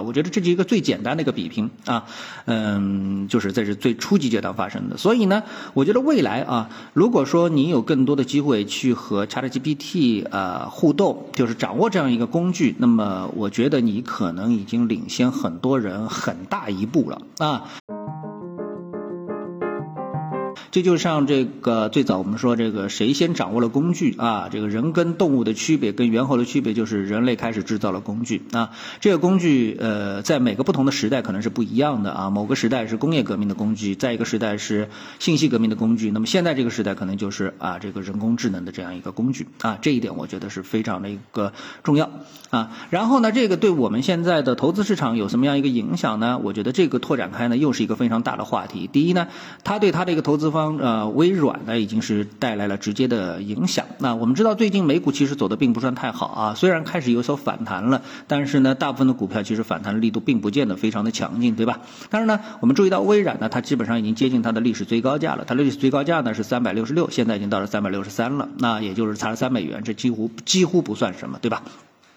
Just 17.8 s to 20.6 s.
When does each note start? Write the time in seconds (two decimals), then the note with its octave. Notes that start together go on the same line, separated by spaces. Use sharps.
17.89 G#3 D#4
18.07 D#3
18.23 G#3 D#4
18.41 F3
18.58 G#3 D4 F4 G#4
18.75 F3
18.93 G#3 D4 F4 G#4
19.10 F3
19.27 G#3 D4 F4 G#4
19.45 F3
19.61 G#3 D4 F4 G#4
19.79 D#3
19.96 G3 C4 G4 C5
20.14 D#3
20.31 G3 C4 G4 C5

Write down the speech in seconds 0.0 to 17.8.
我觉得这是一个最简单的一个比拼啊，嗯，就是这是最初级阶段发生的。所以呢，我觉得未来啊，如果说你有更多的机会去和 ChatGPT 呃互动，就是掌握这样一个工具，那么我觉得你可能已经领先很多人很大一步了啊！